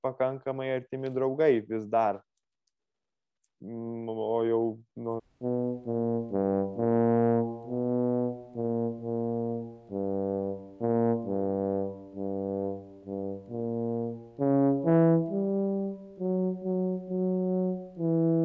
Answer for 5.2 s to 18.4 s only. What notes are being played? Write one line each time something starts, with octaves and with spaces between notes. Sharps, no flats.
B2
A#2
G2
A#2
B2
A#2
A#2
G2
A#2
G2
G2
G2
A#2
C#3
E3
G3
F#3
F#3
F#3
E3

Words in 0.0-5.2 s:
pakankamai artimi draugai vis dar. Mm, o jau nuo,